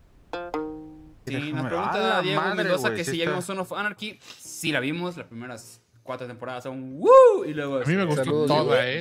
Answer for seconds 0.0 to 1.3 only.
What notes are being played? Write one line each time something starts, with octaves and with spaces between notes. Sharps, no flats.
F3
D#3